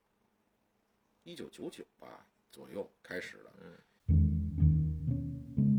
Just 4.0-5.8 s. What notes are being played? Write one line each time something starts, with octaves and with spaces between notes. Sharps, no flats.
E2 D#3 G#3 C#4
D#2 D#3 A#3 C#4
B2 A#3 C#4
C#3 G#3 B3